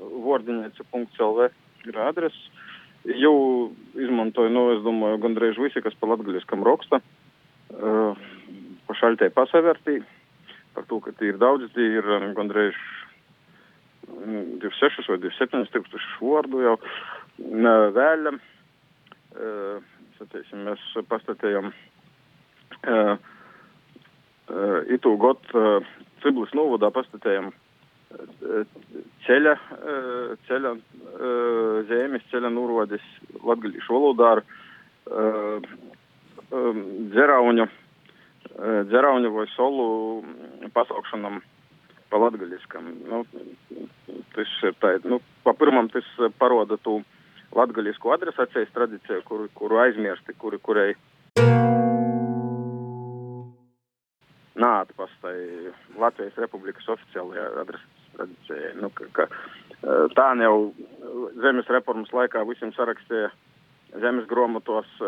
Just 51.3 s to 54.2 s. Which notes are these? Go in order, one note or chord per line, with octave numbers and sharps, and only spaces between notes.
B2 A#3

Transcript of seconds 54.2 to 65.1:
nāatpastai Latvijas Republikas oficiālajā adresācijas tradīcijai. Nu, ka, ka, tā jau zemes reformas laikā visiem sarakstīja zemes grāmatos